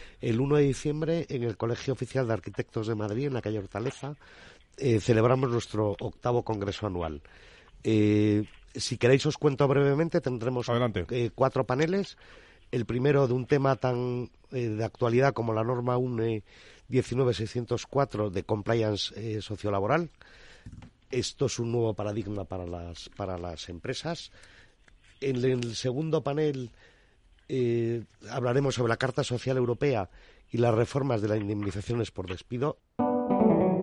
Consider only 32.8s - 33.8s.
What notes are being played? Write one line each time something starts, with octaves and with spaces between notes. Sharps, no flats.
B3 D4
G3 B3
F#3 A3
E3 G3
F#3